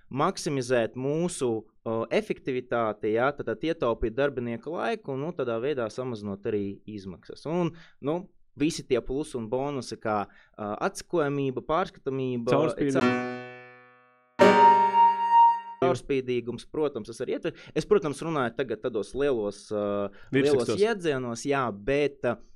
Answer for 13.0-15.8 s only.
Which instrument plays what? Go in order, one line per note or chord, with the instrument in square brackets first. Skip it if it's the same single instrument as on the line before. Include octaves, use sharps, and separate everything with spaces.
[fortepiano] B2
[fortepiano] B2 G3 G#3 [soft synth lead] A#5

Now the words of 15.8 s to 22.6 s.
caurspīdīgums, protams, tas arī ietver. Es, protams, runāju tagad tādos lielos, uh, lielos iedzienos, jā, bet uh,